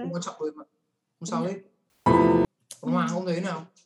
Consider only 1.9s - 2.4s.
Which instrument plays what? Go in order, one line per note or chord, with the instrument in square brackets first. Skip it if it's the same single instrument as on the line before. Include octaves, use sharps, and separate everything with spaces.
[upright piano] E2 C3 F3 A3 B5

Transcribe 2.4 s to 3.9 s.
Còn hoàng không thấy nào